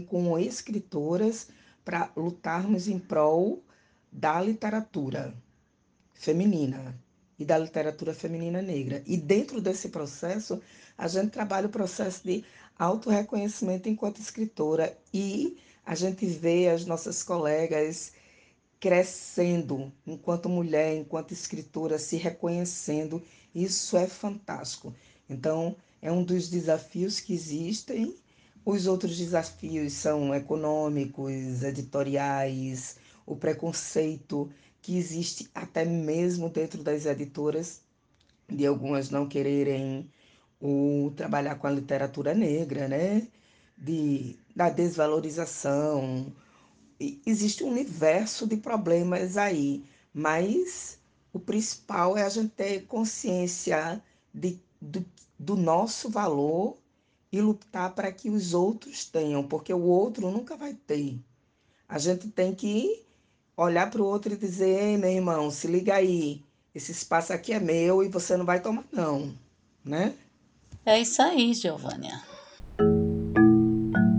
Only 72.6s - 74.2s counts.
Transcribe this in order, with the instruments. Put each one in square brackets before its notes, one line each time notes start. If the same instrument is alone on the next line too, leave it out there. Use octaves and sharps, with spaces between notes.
[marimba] F#2 E3 A3 G#4
B2 A3 E4
A2 F#3 A3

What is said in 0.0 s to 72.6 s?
com escritoras para lutarmos em prol da literatura feminina e da literatura feminina negra. E dentro desse processo, a gente trabalha o processo de autorreconhecimento enquanto escritora e a gente vê as nossas colegas crescendo enquanto mulher, enquanto escritora, se reconhecendo. Isso é fantástico. Então, é um dos desafios que existem. Os outros desafios são econômicos, editoriais, o preconceito que existe até mesmo dentro das editoras, de algumas não quererem o trabalhar com a literatura negra, né? de, da desvalorização. Existe um universo de problemas aí, mas o principal é a gente ter consciência de, do, do nosso valor e lutar para que os outros tenham, porque o outro nunca vai ter. A gente tem que olhar para o outro e dizer: Ei, meu irmão, se liga aí, esse espaço aqui é meu e você não vai tomar, não, né? É isso aí, Giovânia.